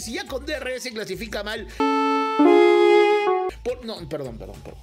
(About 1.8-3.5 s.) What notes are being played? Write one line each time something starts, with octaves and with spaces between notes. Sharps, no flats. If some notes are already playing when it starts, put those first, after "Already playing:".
Already playing: C#4 A4
D4
F4 G#4
F#4